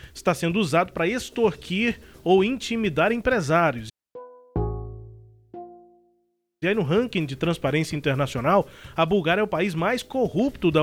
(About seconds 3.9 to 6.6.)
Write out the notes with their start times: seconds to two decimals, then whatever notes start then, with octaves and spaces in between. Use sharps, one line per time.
4.15 B4
4.56 A1 F#4 G#4
5.54 F4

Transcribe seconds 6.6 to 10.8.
E aí, no ranking de transparência internacional, a Bulgária é o país mais corrupto da